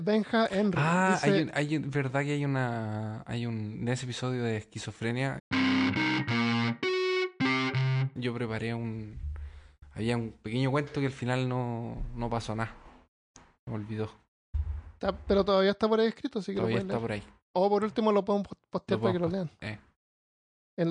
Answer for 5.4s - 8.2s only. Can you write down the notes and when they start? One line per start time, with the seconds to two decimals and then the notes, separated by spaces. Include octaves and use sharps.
5.52 G2 C4
5.96 C2 D#4
6.28 A#2 A#3
6.83 F#4
7.41 C4 G4
7.74 C3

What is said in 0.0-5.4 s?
Benja Henry. Ah, Dice- hay, un, hay un- verdad que hay una, hay un, en ese episodio de esquizofrenia